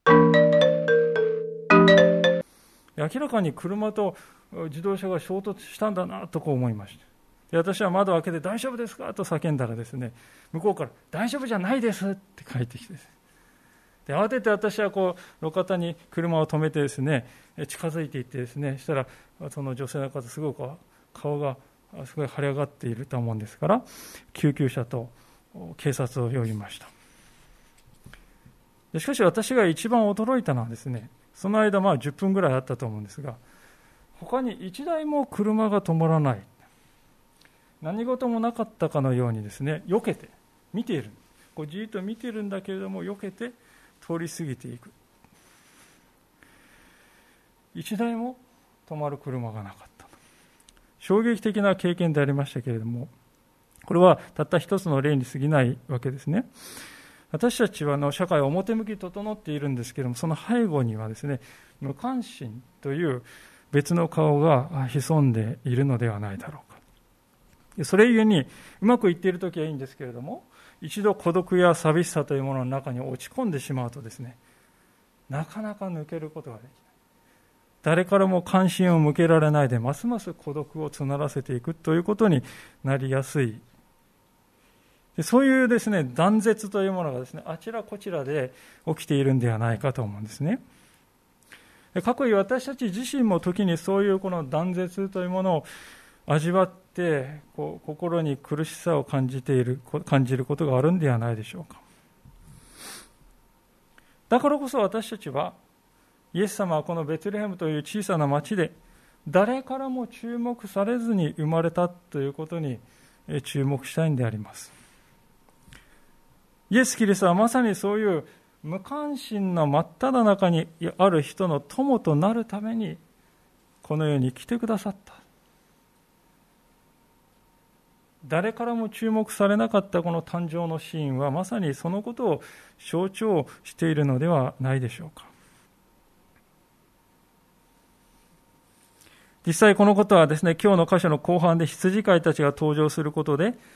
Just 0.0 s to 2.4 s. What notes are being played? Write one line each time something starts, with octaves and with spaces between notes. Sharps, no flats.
E3 A#3 D4 A#4
D5
D5
C5
A#4
A4
F3 A3 D4 G4
D5
C5
C5